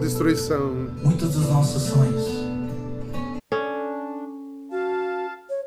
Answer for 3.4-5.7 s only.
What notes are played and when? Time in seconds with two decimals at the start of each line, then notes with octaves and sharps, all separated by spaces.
3.52 C#4 D4 A4
4.72 F#4 F5 A5
5.50 C#5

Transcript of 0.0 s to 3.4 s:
destruição. Muitos dos nossos sonhos